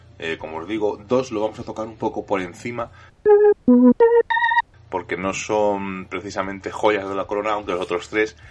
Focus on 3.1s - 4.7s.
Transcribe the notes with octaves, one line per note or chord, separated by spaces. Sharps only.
G#4
B3
A#4
A#5